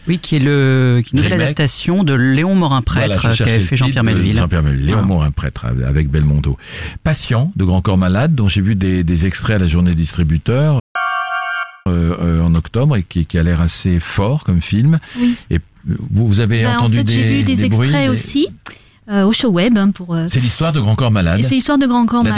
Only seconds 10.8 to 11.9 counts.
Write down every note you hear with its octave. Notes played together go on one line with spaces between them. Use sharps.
F5 F#5 C#6 D6 F6 G6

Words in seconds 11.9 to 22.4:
euh, euh, en octobre et qui, qui a l'air assez fort comme film. Oui. Et euh, vous, vous avez Bah, en entendu fait, des, j'ai vu des, extraits aussi euh, au show web hein, pour. euh, C'est l'histoire de Grand Corps Malade, c'est l'histoire de Grand Corps Malade.